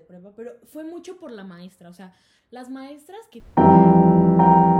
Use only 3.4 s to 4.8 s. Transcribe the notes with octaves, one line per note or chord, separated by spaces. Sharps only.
F2 E3 G3 G5 A#5
G5 A#5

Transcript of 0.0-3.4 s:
prepa, pero fue mucho por la maestra. O sea, las maestras que